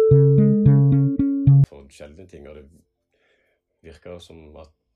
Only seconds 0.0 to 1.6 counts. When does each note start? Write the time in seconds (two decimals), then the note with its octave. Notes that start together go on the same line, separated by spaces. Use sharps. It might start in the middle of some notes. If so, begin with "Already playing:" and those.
Already playing: A4
0.11 C#3
0.38 G#3
0.66 C#3
0.92 C#4
1.19 C#4
1.47 C#3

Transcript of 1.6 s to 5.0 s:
for sjeldne ting. Og det virka som at